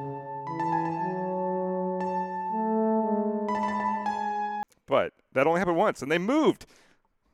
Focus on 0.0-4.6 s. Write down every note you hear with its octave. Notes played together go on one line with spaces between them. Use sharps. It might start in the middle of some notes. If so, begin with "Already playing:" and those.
Already playing: C#3 A5
E3 B5
A5
G#5
A5
F#3
A5
A3
G#3
B5
A5
B5
A5
A5
G#5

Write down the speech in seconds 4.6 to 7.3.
but that only happened once, and they moved.